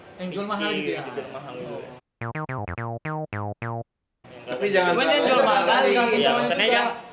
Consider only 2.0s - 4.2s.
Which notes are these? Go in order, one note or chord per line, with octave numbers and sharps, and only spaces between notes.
A#2
D#3
C3
G#2
F2
A#2
D#3
G#2
A#2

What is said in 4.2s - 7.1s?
tapi jangan Cuman yang terlalu- jual mahal kali. Iya, maksudnya yang